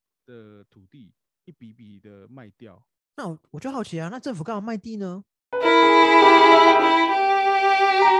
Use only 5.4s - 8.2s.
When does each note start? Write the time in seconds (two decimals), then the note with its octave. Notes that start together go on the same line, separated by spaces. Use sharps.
5.53 B4
5.62 E4 A#4
5.82 G#4
6.02 G#4
6.22 G4
6.37 G#4
6.52 E5
6.67 G5
6.82 E4
7.12 G4
8.02 A#5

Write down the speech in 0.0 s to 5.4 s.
的土地一笔笔的卖掉，那我我就好奇啊，那政府干嘛卖地呢？